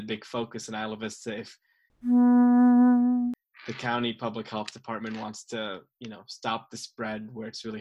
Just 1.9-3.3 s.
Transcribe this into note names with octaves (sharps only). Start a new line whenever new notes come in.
B3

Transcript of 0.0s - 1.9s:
big focus in Isla Vista if